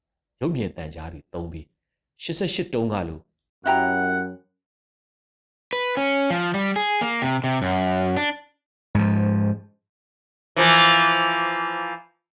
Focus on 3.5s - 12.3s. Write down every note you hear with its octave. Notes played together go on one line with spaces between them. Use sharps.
F#2 E4 G4 F#5 A#5
B4
C#4
F3
G3
G#4
A#3
C3
C3
F#2
D4
G#2 F3
E3 F3 A#3